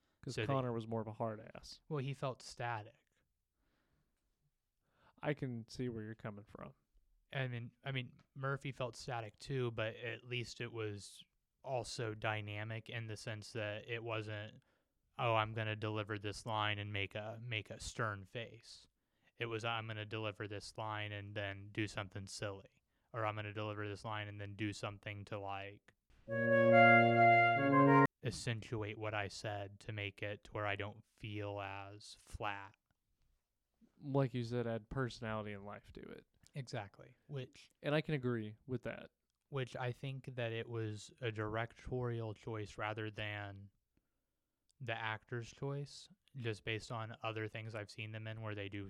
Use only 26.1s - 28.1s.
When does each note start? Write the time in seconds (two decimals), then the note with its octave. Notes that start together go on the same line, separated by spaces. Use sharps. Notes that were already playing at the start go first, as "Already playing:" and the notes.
26.28 A#2 C#5
26.50 C#5
26.71 F5
27.14 F5
27.57 C#3 C#5
27.71 C5
27.86 A#4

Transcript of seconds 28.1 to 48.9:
accentuate what I said to make it to where I don't feel as flat. Like you said, add personality and life to it. Exactly. Which And I can agree with that. which I think that it was a directorial choice rather than the actor's choice, just based on other things I've seen them in where they do